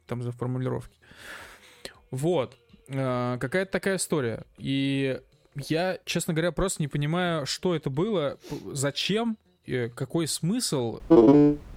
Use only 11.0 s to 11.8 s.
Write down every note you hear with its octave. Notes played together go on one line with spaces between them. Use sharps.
E3
A#2
A2
C#3
D3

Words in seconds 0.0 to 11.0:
там за формулировки. Вот. Э, какая-то такая история. И я, честно говоря, просто не понимаю, что это было, зачем какой смысл,